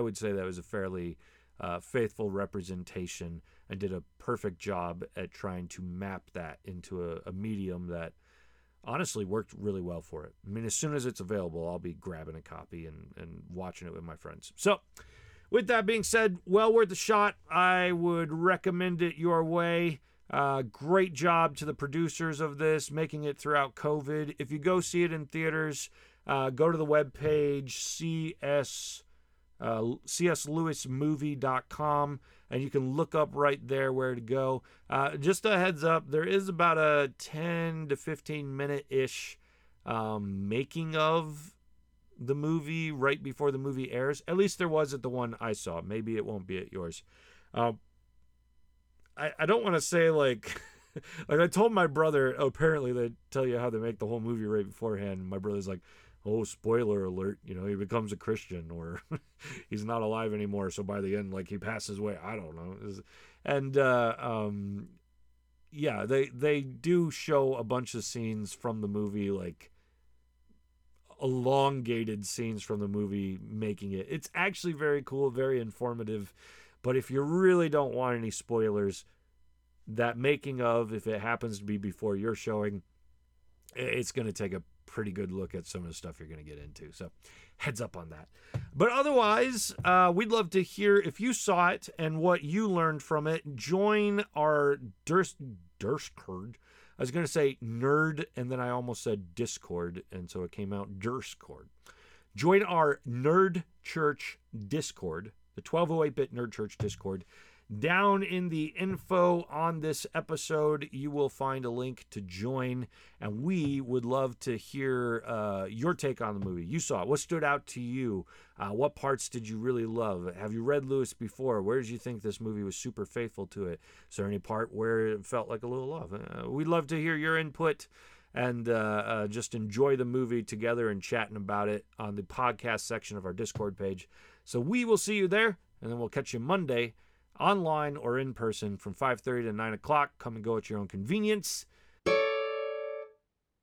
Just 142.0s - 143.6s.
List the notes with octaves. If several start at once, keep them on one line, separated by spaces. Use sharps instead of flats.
A4 C#5 D5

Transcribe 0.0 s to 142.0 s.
would say that was a fairly uh, faithful representation and did a perfect job at trying to map that into a, a medium that honestly worked really well for it. I mean, as soon as it's available, I'll be grabbing a copy and, and watching it with my friends. So, with that being said, well worth a shot. I would recommend it your way. Uh, great job to the producers of this, making it throughout COVID. If you go see it in theaters, uh, go to the webpage cs uh, cslewismovie.com and you can look up right there where to go. Uh, just a heads up, there is about a 10 to 15 minute ish um, making of the movie right before the movie airs. At least there was at the one I saw. Maybe it won't be at yours. Um, I, I don't want to say like like I told my brother. Apparently they tell you how they make the whole movie right beforehand. My brother's like, "Oh, spoiler alert! You know he becomes a Christian or he's not alive anymore. So by the end, like he passes away. I don't know." And uh, um, yeah, they they do show a bunch of scenes from the movie like elongated scenes from the movie making it. It's actually very cool, very informative. But if you really don't want any spoilers, that making of, if it happens to be before you're showing, it's going to take a pretty good look at some of the stuff you're going to get into. So, heads up on that. But otherwise, uh, we'd love to hear if you saw it and what you learned from it. Join our Durst Durskerd I was going to say nerd, and then I almost said Discord, and so it came out Durscord. Join our Nerd Church Discord, the 1208 bit Nerd Church Discord. Down in the info on this episode, you will find a link to join, and we would love to hear uh, your take on the movie. You saw it. What stood out to you? Uh, what parts did you really love? Have you read Lewis before? Where did you think this movie was super faithful to it? Is there any part where it felt like a little love? Uh, we'd love to hear your input and uh, uh, just enjoy the movie together and chatting about it on the podcast section of our Discord page. So we will see you there, and then we'll catch you Monday online or in person from 5.30 to 9 o'clock. Come and go at your own convenience.